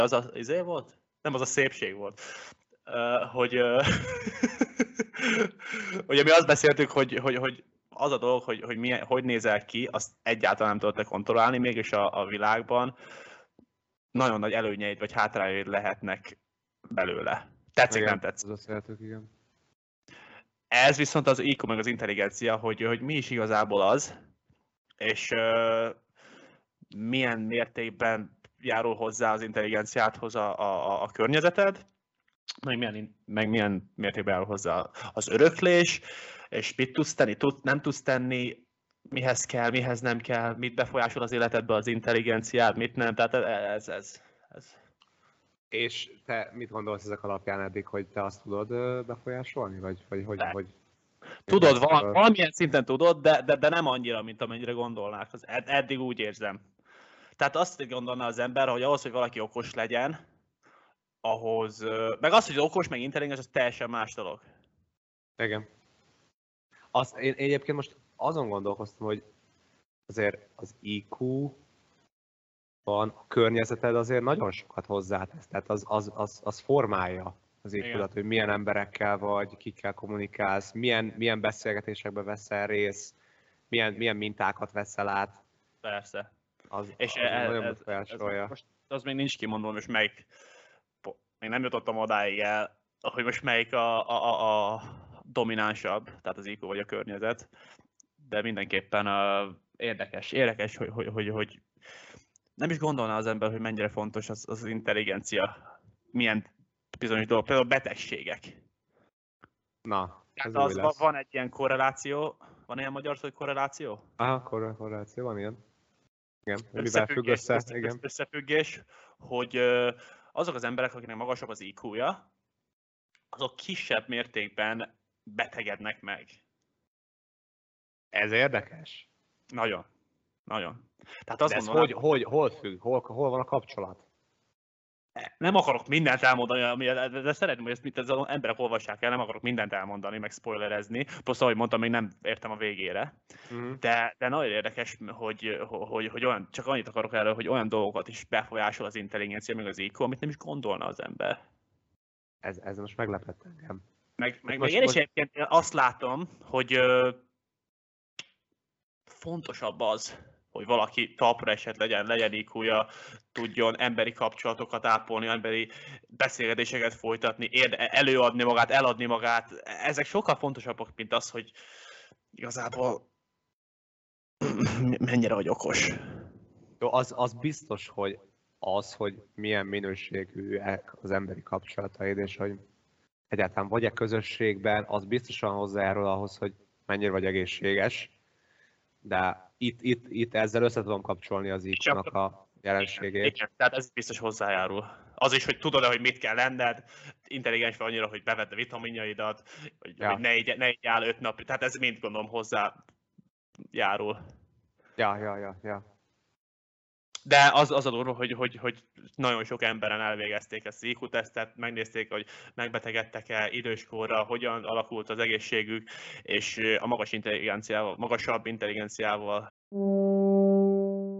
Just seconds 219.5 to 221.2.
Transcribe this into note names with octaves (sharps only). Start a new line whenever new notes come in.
G3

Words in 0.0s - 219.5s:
az az izé volt? Nem, az a szépség volt. Uh, hogy, uh, ugye mi azt beszéltük, hogy, hogy, hogy az a dolog, hogy, hogy milyen, hogy nézel ki, azt egyáltalán nem tudod kontrollálni, mégis a, a világban nagyon nagy előnyeid vagy hátrányaid lehetnek belőle. Tetszik, Igen, nem tetszik. ezt beszéltük, igen. Ez viszont az IQ meg az intelligencia, hogy, hogy mi is igazából az, és milyen mértékben járul hozzá az intelligenciádhoz a, a, a környezeted, meg milyen, meg milyen mértékben járul hozzá az öröklés, és mit tudsz tenni, tud, nem tudsz tenni, mihez kell, mihez nem kell, mit befolyásol az életedbe az intelligenciád, mit nem, tehát ez, ez, ez. És te mit gondolsz ezek alapján eddig, hogy te azt tudod befolyásolni? Vagy, vagy hogy, De. hogy Tudod, val- valamilyen szinten tudod, de, de, de nem annyira, mint amennyire gondolnák. Az ed- eddig úgy érzem. Tehát azt gondolná az ember, hogy ahhoz, hogy valaki okos legyen, ahhoz, meg az, hogy okos, meg intelligens, az teljesen más dolog. Igen. Azt, én, én egyébként most azon gondolkoztam, hogy azért az IQ van, a környezeted azért nagyon sokat hozzátesz, tehát az, az, az, az formálja az iq hogy milyen emberekkel vagy, kikkel kommunikálsz, milyen, milyen beszélgetésekbe veszel részt, milyen, milyen mintákat veszel át. Persze. Az, És az ez, nagyon ez, ez, befolyásolja. most az még nincs kimondva, most melyik, még nem jutottam odáig el, hogy most melyik a, a, a, a dominánsabb, tehát az IQ vagy a környezet, de mindenképpen uh, érdekes, érdekes, hogy, hogy, hogy, hogy nem is gondolná az ember, hogy mennyire fontos az, az intelligencia, milyen bizonyos dolgok, például betegségek. Na, ez Tehát az, lesz. van egy ilyen korreláció, van ilyen magyar szó, hogy korreláció? Aha, korre- korreláció, van ilyen. Igen, mivel Összefüggés, függ össze, össze- igen. összefüggés, hogy azok az emberek, akiknek magasabb az IQ-ja, azok kisebb mértékben betegednek meg. Ez érdekes. Nagyon. Nagyon. Tehát azt De hogy, hogy, hol függ, hol, hol van a kapcsolat? nem akarok mindent elmondani, ami, de szeretném, hogy ezt mit az emberek olvassák el, nem akarok mindent elmondani, meg spoilerezni. Plusz, ahogy mondtam, még nem értem a végére. Uh-huh. De, de nagyon érdekes, hogy, hogy, hogy olyan, csak annyit akarok erről, hogy olyan dolgokat is befolyásol az intelligencia, meg az IQ, amit nem is gondolna az ember. Ez, ez most meglepett engem. Meg, meg, most- meg én is egyébként azt látom, hogy ö, fontosabb az, hogy valaki talpra esett legyen, legyen IQ-ja, tudjon emberi kapcsolatokat ápolni, emberi beszélgetéseket folytatni, előadni magát, eladni magát. Ezek sokkal fontosabbak, mint az, hogy igazából mennyire vagy okos. Jó, az, az biztos, hogy az, hogy milyen minőségűek az emberi kapcsolataid, és hogy egyáltalán vagy-e közösségben, az biztosan hozzájárul ahhoz, hogy mennyire vagy egészséges. De itt, itt, itt ezzel össze tudom kapcsolni az iq a jelenségét. Igen, tehát ez biztos hozzájárul. Az is, hogy tudod hogy mit kell lenned, intelligens vagy annyira, hogy bevedd a vitaminjaidat, vagy, Ja. hogy ne, igy, ne igyál öt nap, tehát ez mind gondolom hozzá járul. Ja, ja, ja, ja. De az, az a durva, hogy, hogy, hogy nagyon sok emberen elvégezték ezt az IQ tesztet, megnézték, hogy megbetegedtek-e időskorra, hogyan alakult az egészségük, és a magas intelligenciával, magasabb intelligenciával